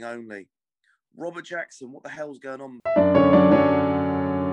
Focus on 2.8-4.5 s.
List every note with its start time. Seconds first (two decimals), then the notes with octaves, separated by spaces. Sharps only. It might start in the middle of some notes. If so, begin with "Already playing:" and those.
2.85 E5
2.96 F#2 D4 D5
3.14 D3 C#4 C#5
3.33 F#3 D4 D5
3.51 F#3 C#4 C#5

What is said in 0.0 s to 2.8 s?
only. Robert Jackson, what the hell's going on,